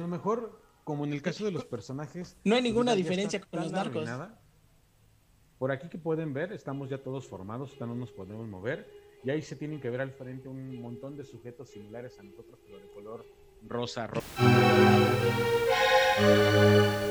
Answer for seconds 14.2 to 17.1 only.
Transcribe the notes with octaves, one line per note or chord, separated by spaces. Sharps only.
G#2 B2 F#4 G5 E6
A#4
C5 F#5 G#5 A#6
G#2 G#3 D5 F#6